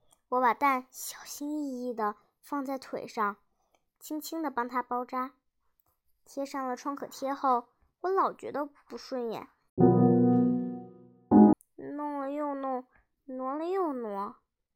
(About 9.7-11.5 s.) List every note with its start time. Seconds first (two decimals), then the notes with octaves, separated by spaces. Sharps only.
9.78 B2 F#3 B3 F4 A#4
11.31 G#3 B3 D#4 F#4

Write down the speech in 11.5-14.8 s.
弄了又弄，挪了又挪。